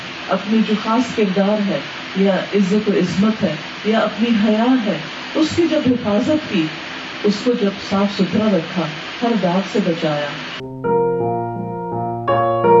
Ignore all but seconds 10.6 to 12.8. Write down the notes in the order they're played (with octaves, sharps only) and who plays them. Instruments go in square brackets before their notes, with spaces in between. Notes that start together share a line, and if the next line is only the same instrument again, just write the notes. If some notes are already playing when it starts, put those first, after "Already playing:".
Already playing: [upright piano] C3
F3 A#4
A#2
F3
A#2
A#2 C#5
F3 A#4